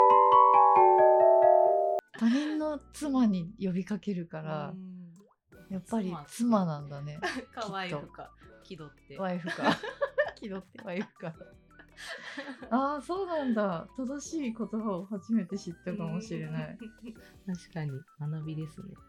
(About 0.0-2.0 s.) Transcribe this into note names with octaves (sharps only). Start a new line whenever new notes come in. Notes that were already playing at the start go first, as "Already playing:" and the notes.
Already playing: G4 B4 D5 A5 B5
A#5 C6
B5 C#6
G#5 A#5
F#4 A4 D5 G5 A5
D#5
E5
D#5 F5
G4 A#4 D5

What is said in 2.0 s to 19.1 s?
他人の妻に呼びかけるからう、ん。やっぱり妻妻なんだねかわいいのか、気取って。ワイフか。気取ってワイフか。ああそうなんだ。正しい言葉を初めて知ったかもしれない。うん。確かに。学びですね。